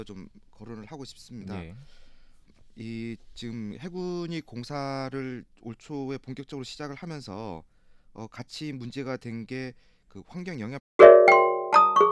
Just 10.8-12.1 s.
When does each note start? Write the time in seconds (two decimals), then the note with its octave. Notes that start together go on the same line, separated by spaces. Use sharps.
10.99 F#4 G#4 A#4 C#5 D5 E5
11.28 G5 C6
11.73 A5 A#5 D#6
11.96 G#4 C#6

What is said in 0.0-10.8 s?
좀 거론을 하고 싶습니다. 예. 이 지금 해군이 공사를 올 초에 본격적으로 시작을 하면서 어 같이 문제가 된게그 환경 영향